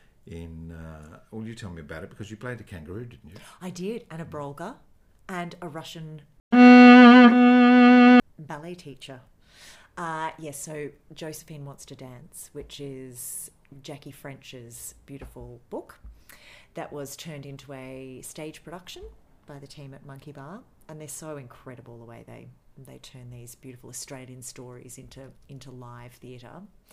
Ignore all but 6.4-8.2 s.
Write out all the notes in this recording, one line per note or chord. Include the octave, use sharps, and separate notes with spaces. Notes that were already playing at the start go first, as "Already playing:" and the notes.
B3
B3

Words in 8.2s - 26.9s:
ballet teacher. Uh, yes, so Josephine Wants to Dance, which is Jackie French's beautiful book that was turned into a stage production by the team at Monkey Baa. And they're so incredible the way they they turn these beautiful Australian stories into into live theatre.